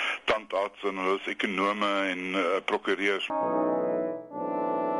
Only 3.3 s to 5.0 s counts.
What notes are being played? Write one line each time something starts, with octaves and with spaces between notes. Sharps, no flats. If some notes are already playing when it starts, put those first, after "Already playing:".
Already playing: C#4 D#4
B1 A2 E3
B1 A2 E3 C4 D4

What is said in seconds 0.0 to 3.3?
tandarts en hulle is ekonome en uh, prokureurs.